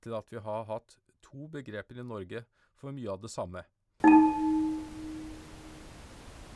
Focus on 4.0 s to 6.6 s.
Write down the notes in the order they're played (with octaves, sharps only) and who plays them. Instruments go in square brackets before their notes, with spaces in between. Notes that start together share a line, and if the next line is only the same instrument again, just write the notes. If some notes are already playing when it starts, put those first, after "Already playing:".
[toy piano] D#4 A5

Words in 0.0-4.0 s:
til at vi har hatt to begreper i Norge for mye av det samme.